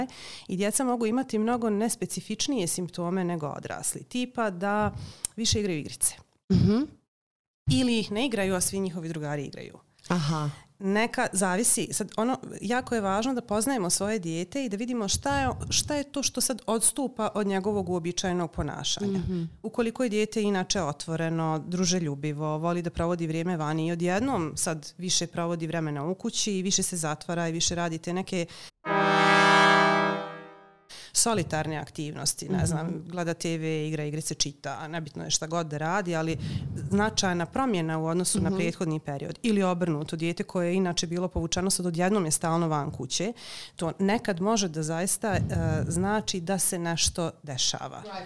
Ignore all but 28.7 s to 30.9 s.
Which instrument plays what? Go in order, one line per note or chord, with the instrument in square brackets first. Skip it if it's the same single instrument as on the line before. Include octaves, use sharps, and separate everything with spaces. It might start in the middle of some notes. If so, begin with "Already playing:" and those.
[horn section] E3 G3 D#4 E4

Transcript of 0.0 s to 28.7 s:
Mm -hmm. I djeca mogu imati mnogo nespecifičnije simptome nego odrasli. Tipa da više igraju igrice. Mm -hmm. Ili ih ne igraju, a svi njihovi drugari igraju. Aha neka zavisi sad ono jako je važno da poznajemo svoje dijete i da vidimo šta je šta je to što sad odstupa od njegovog uobičajenog ponašanja. Mm -hmm. Ukoliko je dijete inače otvoreno, druželjubivo, voli da provodi vrijeme vani i odjednom sad više provodi vremena u kući i više se zatvara i više radi te neke